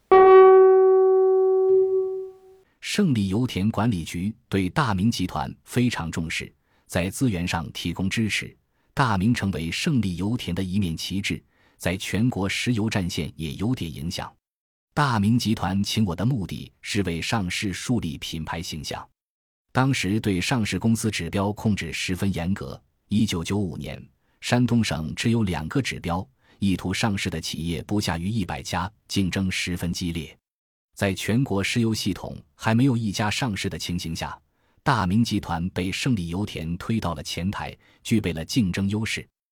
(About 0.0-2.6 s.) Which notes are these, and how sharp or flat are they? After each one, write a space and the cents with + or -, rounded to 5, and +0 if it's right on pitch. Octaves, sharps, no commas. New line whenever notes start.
F#4 +40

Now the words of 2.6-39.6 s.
胜利油田管理局对大明集团非常重视，在资源上提供支持，大明成为胜利油田的一面旗帜，在全国石油战线也有点影响。大明集团请我的目的是为上市树立品牌形象。当时对上市公司指标控制十分严格。一九九五年，山东省只有两个指标，意图上市的企业不下于一百家，竞争十分激烈。在全国石油系统还没有一家上市的情形下，大明集团被胜利油田推到了前台，具备了竞争优势。